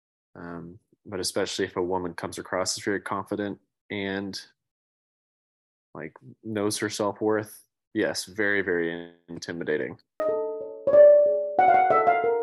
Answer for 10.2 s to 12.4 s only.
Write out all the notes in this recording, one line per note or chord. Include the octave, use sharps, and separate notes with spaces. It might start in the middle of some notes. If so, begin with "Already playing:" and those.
Already playing: D4 D#5
A4
C#5
C#5
G#4 D5
G#4
F#4 F#5
F5
F#5
A4 E5
F5
A#4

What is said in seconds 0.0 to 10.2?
Um, but especially if a woman comes across as very confident and like knows her self worth, yes, very, very intimidating.